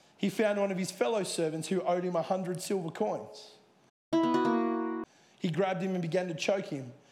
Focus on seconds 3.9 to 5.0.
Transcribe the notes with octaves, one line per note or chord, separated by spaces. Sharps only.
E4
B3
F#4
A#3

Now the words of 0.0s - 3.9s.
he found one of his fellow servants who owed him a hundred silver coins.